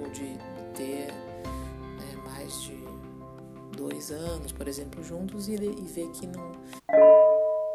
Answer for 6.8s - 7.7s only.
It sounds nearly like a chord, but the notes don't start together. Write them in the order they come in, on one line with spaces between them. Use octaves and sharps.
F5 D#5 A4 B5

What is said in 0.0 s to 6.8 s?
ou de ter né, mais de dois anos, por exemplo, juntos e, e ver que não,